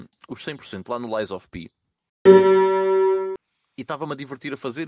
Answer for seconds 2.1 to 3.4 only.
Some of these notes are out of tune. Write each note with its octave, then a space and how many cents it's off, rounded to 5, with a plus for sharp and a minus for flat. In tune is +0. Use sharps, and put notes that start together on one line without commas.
G3 -45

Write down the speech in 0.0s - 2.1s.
os 100% lá no Lies of P